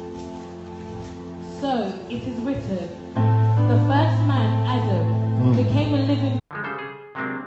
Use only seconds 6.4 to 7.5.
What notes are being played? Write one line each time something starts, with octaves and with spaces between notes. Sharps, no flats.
D3 F3 G#3
C#3 G3 A4 C5
G#4
C3 F#3 G#3 A#3 C4 D4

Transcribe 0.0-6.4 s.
So it is written, the first man, Adam, Mm. became a living